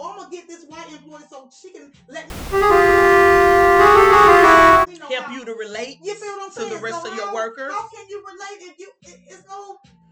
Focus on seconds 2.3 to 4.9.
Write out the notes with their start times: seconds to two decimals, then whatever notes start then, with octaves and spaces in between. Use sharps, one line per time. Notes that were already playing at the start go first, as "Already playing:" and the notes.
2.52 G4
2.61 G#4
2.70 F4 G4
3.78 F#4 G#4
3.95 G4 A4
4.11 F#4 G#4
4.26 F4 G4
4.42 E4 F#4